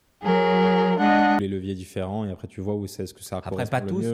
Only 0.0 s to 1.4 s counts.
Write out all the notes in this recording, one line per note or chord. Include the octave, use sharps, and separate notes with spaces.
F#3 G#4 A#4
G#3 D4 D#5 F#5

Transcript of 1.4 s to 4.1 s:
les leviers différents et après tu vois où c'est ce que ça après pas tous